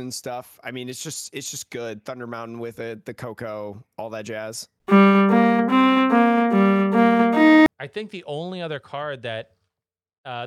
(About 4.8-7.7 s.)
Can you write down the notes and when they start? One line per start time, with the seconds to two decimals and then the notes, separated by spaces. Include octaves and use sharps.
4.89 G3
5.31 A#3
5.71 C4
6.12 A#3
6.52 G3
6.94 A#3
7.35 D#4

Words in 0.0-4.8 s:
and stuff. I mean, it's just it's just good. Thunder Mountain with it, the Koko, all that jazz.